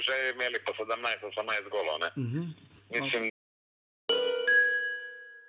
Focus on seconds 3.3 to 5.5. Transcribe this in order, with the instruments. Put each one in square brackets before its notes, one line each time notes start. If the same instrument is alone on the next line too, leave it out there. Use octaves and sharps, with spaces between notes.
[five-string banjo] A#4 B4 [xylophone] F#7
[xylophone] G#6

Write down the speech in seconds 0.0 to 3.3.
že imeli po 17-18 golov. Ne? Uh -huh. Mislim,